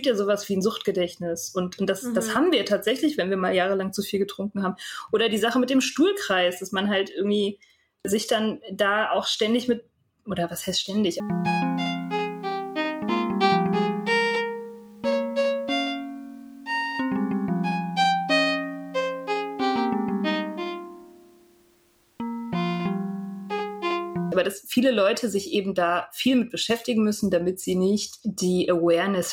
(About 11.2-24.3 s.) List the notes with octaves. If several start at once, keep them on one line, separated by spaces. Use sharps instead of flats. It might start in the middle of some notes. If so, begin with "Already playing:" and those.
Already playing: G#3
F3
F3 G#5
C4
F5
G#4
G4
D#4
G#3
A#3 F4
G3
G4
F3
G3
G#3 G#4
A#4
A#3 C#5
C#5
C#4 F5
A#5
C4
G3
G#3
G3
F3
G#5
G5
C#4 D#5
C5
G#4
C4 G4
A#3
G#3
G3
D#4
F4
A#3
F3 F4
G3
G#4
F4
F3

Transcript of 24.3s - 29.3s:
aber dass viele Leute sich eben da viel mit beschäftigen müssen, damit sie nicht die Awareness